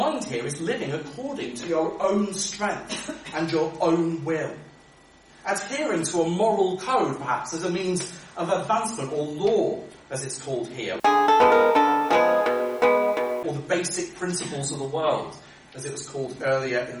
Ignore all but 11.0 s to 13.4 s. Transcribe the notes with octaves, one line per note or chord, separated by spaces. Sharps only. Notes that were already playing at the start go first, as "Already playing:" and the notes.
D3 G#4
A4
F3 G#3 B3
A#4
D3 A4
F3 G#3 B3 G#4
B2
G#3 B3
B2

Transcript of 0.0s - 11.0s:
mind here is living according to your own strength and your own will. Adhering to a moral code, perhaps, as a means of advancement or law, as it's called here,